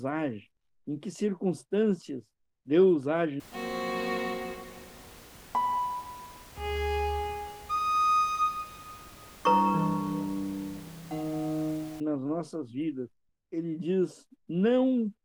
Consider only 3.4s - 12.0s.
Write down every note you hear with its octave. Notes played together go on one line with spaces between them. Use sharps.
F3 F#3 A#3 C4 F#4
B5
D2 G#4
D#6
G2 G3 E4 B4 A#5 C#6
E3
D#3 F#5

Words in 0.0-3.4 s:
age, em que circunstâncias Deus age